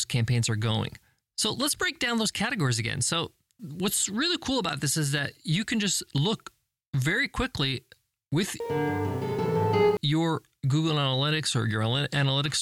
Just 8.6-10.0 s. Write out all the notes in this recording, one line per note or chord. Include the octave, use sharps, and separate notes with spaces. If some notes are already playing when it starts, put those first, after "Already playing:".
Already playing: A#4
D3
G2
C3
G#3 A4
E3 A4
G#2
G3 G#4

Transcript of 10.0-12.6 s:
your Google Analytics or your analytics